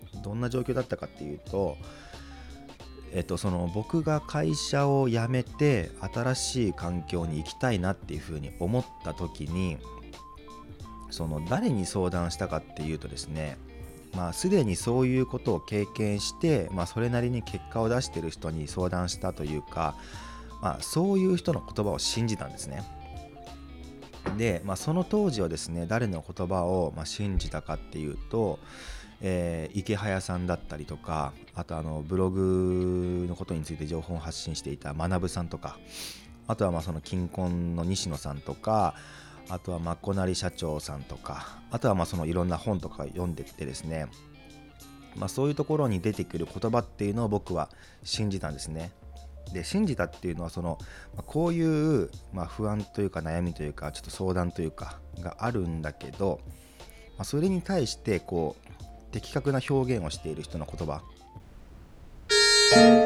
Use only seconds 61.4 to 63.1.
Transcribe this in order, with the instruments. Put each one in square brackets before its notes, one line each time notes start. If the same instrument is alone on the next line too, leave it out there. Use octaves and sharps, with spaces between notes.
[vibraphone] G#4 [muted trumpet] A#4
[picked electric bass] C2 A#3 [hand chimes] A4 D#5 F5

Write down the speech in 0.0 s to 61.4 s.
どんな状況だったかっていうと、えっと、その僕が会社を辞めて新しい環境に行きたいなっていうふうに思った時にその誰に相談したかっていうとですねまあすでにそういうことを経験して、まあ、それなりに結果を出してる人に相談したというか、まあ、そういう人の言葉を信じたんですね。で、まあ、その当時はですね誰の言葉をま信じたかっていうとえー、池早さんだったりとかあとあのブログのことについて情報を発信していた学さんとかあとはまあその金婚の西野さんとかあとはまこなり社長さんとかあとはまあそのいろんな本とか読んでってですねまあ、そういうところに出てくる言葉っていうのを僕は信じたんですね。で信じたっていうのはその、まあ、こういう、まあ、不安というか悩みというかちょっと相談というかがあるんだけど、まあ、それに対してこう的確な表現をしている人の言葉っ